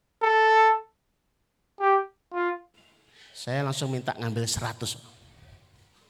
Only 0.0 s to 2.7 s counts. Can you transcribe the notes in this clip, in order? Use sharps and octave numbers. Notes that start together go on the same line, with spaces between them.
A4
G4
F4